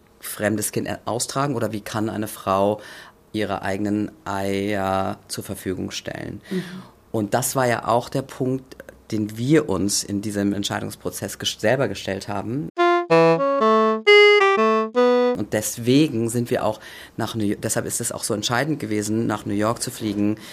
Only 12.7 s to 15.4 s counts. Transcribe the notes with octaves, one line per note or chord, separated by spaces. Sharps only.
F4
E3
C#4
A3
G#4
G4
A3
B3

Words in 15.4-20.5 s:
Und deswegen sind wir auch nach New York, deshalb ist es auch so entscheidend gewesen, nach New York zu fliegen